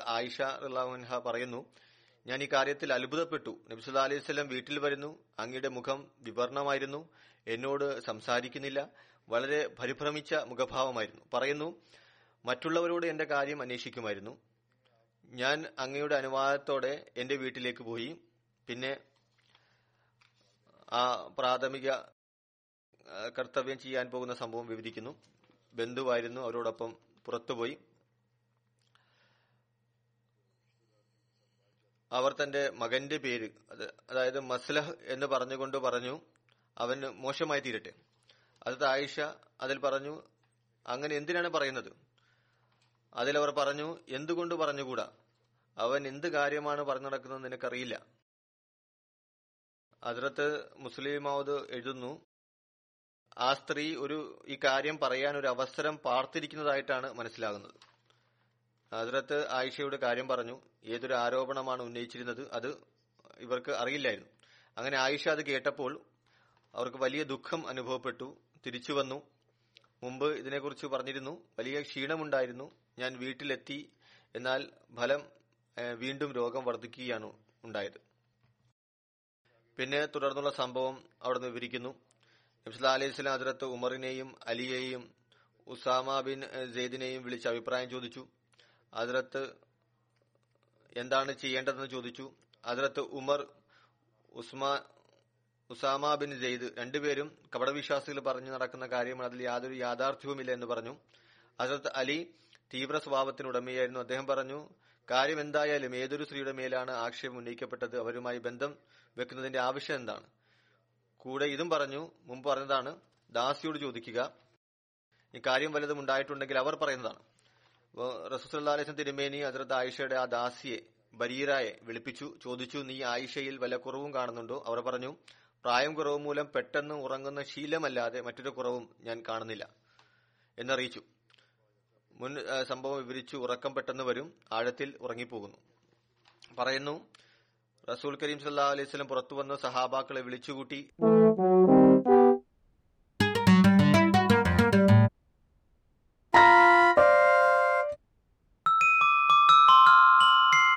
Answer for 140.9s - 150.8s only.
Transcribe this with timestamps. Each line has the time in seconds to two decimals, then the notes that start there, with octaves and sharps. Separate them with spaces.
141.01 E3 A3
141.38 F#3
141.67 D#3 G3 C4
142.07 B3 G4
143.20 G#4
143.35 A#4
143.47 F#3
143.64 G3
143.79 D3
143.94 E4
144.14 F#4
144.30 A#3
144.45 F2
144.59 A#3
144.73 G3
144.88 A2
146.34 F4 A#5 B5 A#6
146.97 C5 D5 F5
148.66 E6
148.81 D#7
149.01 D6
149.30 D6
149.49 E6
149.69 C6
149.87 F6
150.21 F#7
150.53 C7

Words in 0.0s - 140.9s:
ആയിഷ റഹ്ലാൻഹ പറയുന്നു ഞാൻ ഈ കാര്യത്തിൽ അത്ഭുതപ്പെട്ടു. നബിസുല അലൈഹി സ്വലം വീട്ടിൽ വരുന്നു. അങ്ങയുടെ മുഖം വിവർണമായിരുന്നു. എന്നോട് സംസാരിക്കുന്നില്ല. വളരെ പരിഭ്രമിച്ച മുഖഭാവമായിരുന്നു. പറയുന്നു മറ്റുള്ളവരോട് എന്റെ കാര്യം അന്വേഷിക്കുമായിരുന്നു. ഞാൻ അങ്ങയുടെ അനുവാദത്തോടെ എന്റെ വീട്ടിലേക്ക് പോയി. പിന്നെ ആ പ്രാഥമിക കർത്തവ്യം ചെയ്യാൻ പോകുന്ന സംഭവം വിവരിക്കുന്നു. ബന്ധുവായിരുന്നു. അവരോടൊപ്പം പുറത്തുപോയി. അവർ തന്റെ മകന്റെ പേര് അതായത് മസ്ലഹ് എന്ന് പറഞ്ഞുകൊണ്ട് പറഞ്ഞു അവന് മോശമായി തീരട്ടെ. അത് ആയിഷ അതിൽ പറഞ്ഞു അങ്ങനെ എന്തിനാണ് പറയുന്നത്? അതിലവർ പറഞ്ഞു എന്തുകൊണ്ട് പറഞ്ഞുകൂടാ? അവൻ എന്ത് കാര്യമാണ് പറഞ്ഞു നടക്കുന്നത് നിനക്കറിയില്ല. അതിർത്ത് മുസ്ലിമാവത് എഴുതുന്നു ആ സ്ത്രീ ഒരു ഈ കാര്യം പറയാൻ ഒരു അവസരം പാർത്തിരിക്കുന്നതായിട്ടാണ് മനസ്സിലാകുന്നത്. ഹസ്രത്ത് ആയിഷയുടെ കാര്യം പറഞ്ഞു. ഏതൊരു ആരോപണമാണ് ഉന്നയിച്ചിരുന്നത് അത് ഇവർക്ക് അറിയില്ലായിരുന്നു. അങ്ങനെ ആയിഷ അത് കേട്ടപ്പോൾ അവർക്ക് വലിയ ദുഃഖം അനുഭവപ്പെട്ടു. തിരിച്ചു വന്നു. മുമ്പ് ഇതിനെക്കുറിച്ച് പറഞ്ഞിരുന്നു. വലിയ ക്ഷീണമുണ്ടായിരുന്നു. ഞാൻ വീട്ടിലെത്തി. എന്നാൽ ഫലം വീണ്ടും രോഗം വർദ്ധിക്കുകയാണ് ഉണ്ടായത്. പിന്നെ തുടർന്നുള്ള സംഭവം അവിടുന്ന് വിവരിക്കുന്നു. നബ്സല അലൈഹി സ്വലാം ഹജറത്ത് ഉമറിനെയും അലിയെയും ഉസാമ ബിൻ സെയ്ദിനെയും വിളിച്ച് അഭിപ്രായം ചോദിച്ചു. ഹജറത്ത് എന്താണ് ചെയ്യേണ്ടതെന്ന് ചോദിച്ചു. അതിലത്ത് ഉമർ ഉസ്മാ ഉസാമ ബിൻ ജെയ്ദ് രണ്ടുപേരും കപടവിശ്വാസികൾ പറഞ്ഞു നടക്കുന്ന കാര്യമാണ്. അതിൽ യാതൊരു യാഥാർത്ഥ്യവുമില്ല എന്ന് പറഞ്ഞു. ഹസരത്ത് അലി തീവ്ര സ്വഭാവത്തിനുടമയായിരുന്നു. അദ്ദേഹം പറഞ്ഞു കാര്യം എന്തായാലും ഏതൊരു സ്ത്രീയുടെ മേലാണ് ആക്ഷേപം ഉന്നയിക്കപ്പെട്ടത്? അവരുമായി ബന്ധം വെക്കുന്നതിന്റെ ആവശ്യം എന്താണ്? കൂടെ ഇതും പറഞ്ഞു മുമ്പ് പറഞ്ഞതാണ് ദാസിയോട് ചോദിക്കുക ഈ കാര്യം വല്ലതും ഉണ്ടായിട്ടുണ്ടെങ്കിൽ അവർ പറയുന്നതാണ്. റസൂസല്ലാസ്ലം തിരുമേനി അതിർത്ത് ആയിഷയുടെ ആ ദാസിയെ ബരീറായെ വിളിപ്പിച്ചു ചോദിച്ചു നീ ആയിഷയിൽ വല്ല കുറവും കാണുന്നുണ്ടോ? അവർ പറഞ്ഞു പ്രായം കുറവ് മൂലം പെട്ടെന്ന് ഉറങ്ങുന്ന ശീലമല്ലാതെ മറ്റൊരു കുറവും ഞാൻ കാണുന്നില്ല. എന്നറിയിച്ചു. മുൻ സംഭവം വിവരിച്ചു ഉറക്കം പെട്ടെന്ന് വരും ആഴത്തിൽ ഉറങ്ങിപ്പോകുന്നു. പറയുന്നു റസൂൽ കരീം സല്ലാ അലൈഹി സ്വലം പുറത്തു വന്ന് സഹാബാക്കളെ വിളിച്ചുകൂട്ടി